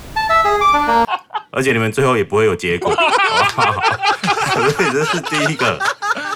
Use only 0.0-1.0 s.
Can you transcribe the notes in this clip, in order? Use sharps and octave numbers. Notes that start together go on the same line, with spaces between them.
A5
E5
G#4
D6
D4
A#3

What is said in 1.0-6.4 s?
而且你们最后也不会有结果？所以这是第一个。